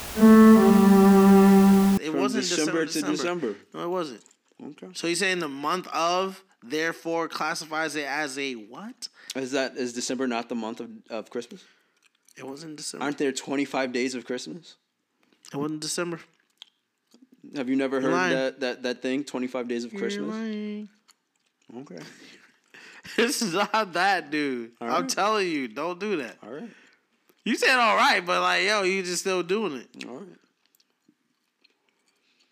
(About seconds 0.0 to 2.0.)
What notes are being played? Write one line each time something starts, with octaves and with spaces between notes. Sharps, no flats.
A3
G3